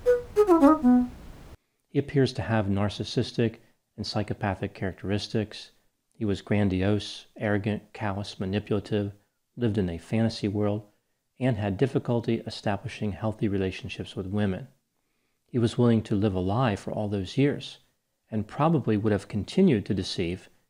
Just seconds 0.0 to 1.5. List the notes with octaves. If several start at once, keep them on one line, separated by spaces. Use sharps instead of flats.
B4
G#4
F#4
E4
C#4
D#4
B3